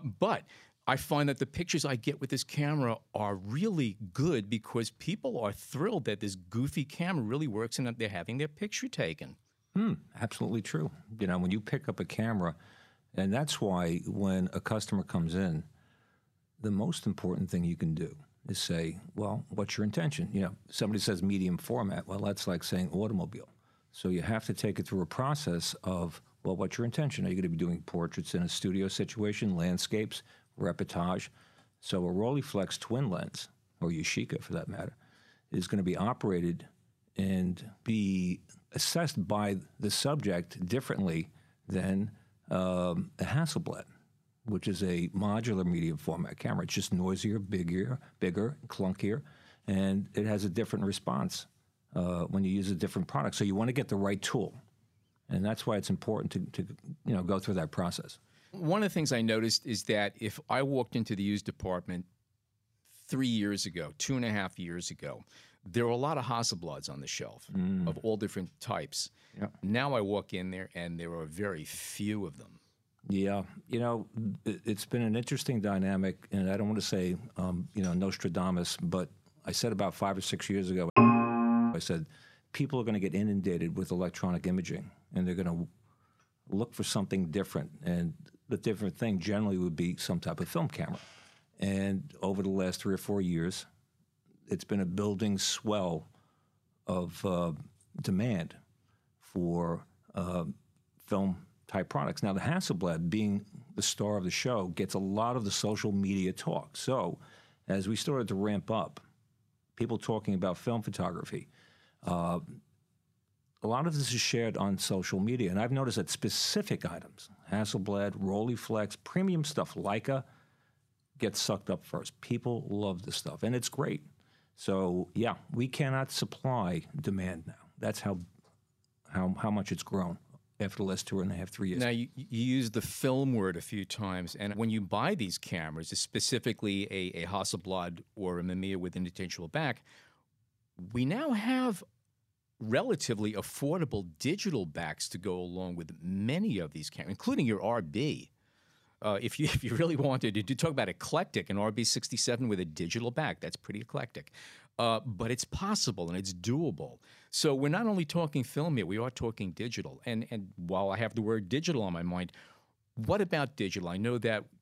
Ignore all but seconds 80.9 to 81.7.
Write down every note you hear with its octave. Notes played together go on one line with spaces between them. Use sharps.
A#2 C6 D#7